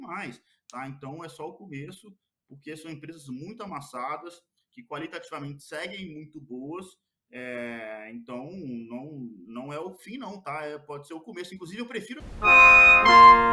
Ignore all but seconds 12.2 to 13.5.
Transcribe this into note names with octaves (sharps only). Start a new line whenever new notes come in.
G#3 C4 F4 D#6
A#3 F4 C6